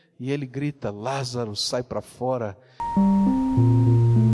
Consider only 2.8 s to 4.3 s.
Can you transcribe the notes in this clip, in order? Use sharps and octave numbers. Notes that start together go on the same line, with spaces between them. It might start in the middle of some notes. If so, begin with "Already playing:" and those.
Already playing: A#5
G3
C4
A#2
A#2
A3